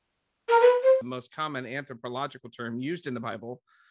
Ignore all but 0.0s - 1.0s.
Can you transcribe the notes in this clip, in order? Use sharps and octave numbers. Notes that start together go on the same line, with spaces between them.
A#4
B4
C5